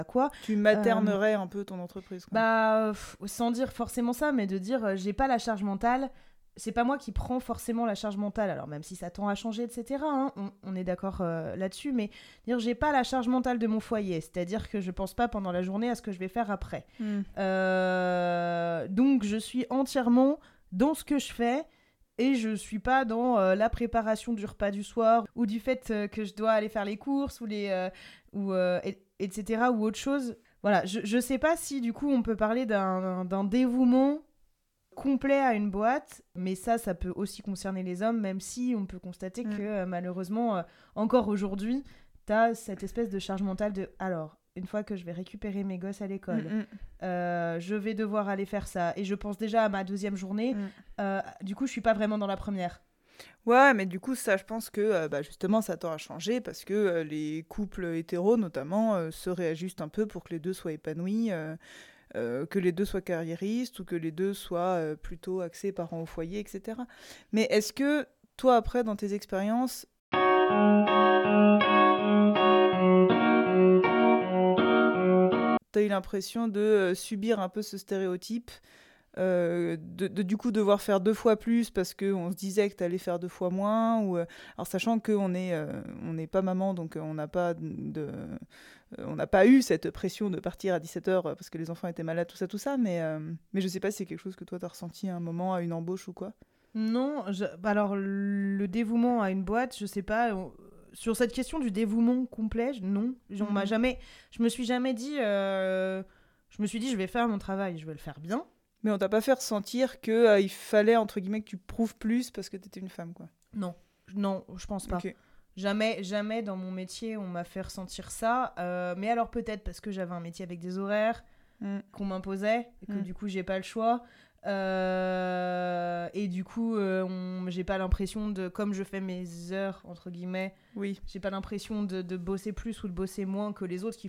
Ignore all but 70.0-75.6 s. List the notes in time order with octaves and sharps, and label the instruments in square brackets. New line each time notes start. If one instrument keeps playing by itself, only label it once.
[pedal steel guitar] D#4 F#4 C#5
G#3
D#4 F#4 C#5
G#3
D#4 F#4 C#5
G#3
D#4 F#4 C#5
F#3
A#3 D#4 F#4 A#4
F#3
A#3 D#4 F#4 A#4
F#3
A#3 D#4 F#4 A#4
F#3
A#3 D#4 F#4 A#4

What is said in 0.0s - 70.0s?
quoi. Tu maternerais un peu ton entreprise, quoi. Bah sans dire forcément ça, mais de dire euh, j'ai pas la charge mentale. C'est pas moi qui prends forcément la charge mentale, alors même si ça tend à changer, etc. hein, on, on est d'accord euh, là-dessus, mais dire j'ai pas la charge mentale de mon foyer, c'est-à-dire que je pense pas pendant la journée à ce que je vais faire après. Hmm. Euh, donc je suis entièrement dans ce que je fais et je suis pas dans euh, la préparation du repas du soir ou du fait euh, que je dois aller faire les courses ou les euh, ou et- etc ou autre chose. Voilà, je, je sais pas si du coup on peut parler d'un dévouement complet à une boîte, mais ça, ça peut aussi concerner les hommes, même si on peut constater Mm. que malheureusement, encore aujourd'hui, t'as cette espèce de charge mentale de alors, une fois que je vais récupérer mes gosses à l'école, Mm, mm. euh, je vais devoir aller faire ça. Et je pense déjà à ma deuxième journée. Mm. Euh, du coup, je suis pas vraiment dans la première. Ouais, mais du coup, ça, je pense que euh, bah, justement, ça tend à changer parce que euh, les couples hétéros, notamment, euh, se réajustent un peu pour que les deux soient épanouis. que les deux soient carriéristes ou que les deux soient plutôt axés parents au foyer, etc. Mais est-ce que toi, après, dans tes expériences,